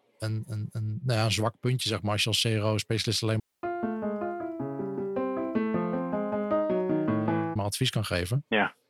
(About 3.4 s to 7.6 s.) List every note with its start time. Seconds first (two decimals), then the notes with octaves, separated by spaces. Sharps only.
3.63 F4
3.83 A3
4.02 G#3
4.21 F4
4.40 E4
4.60 C#3
4.79 G3
4.98 G3
5.16 C4
5.37 E4
5.55 A3
5.74 F3
5.93 C4
6.12 G#3
6.32 G#3
6.51 D#4
6.70 F#3
6.89 D#3
7.08 A2
7.28 E3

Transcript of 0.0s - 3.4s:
een, een, een, nou ja, een zwak puntje, zeg maar, als je als CRO-specialist alleen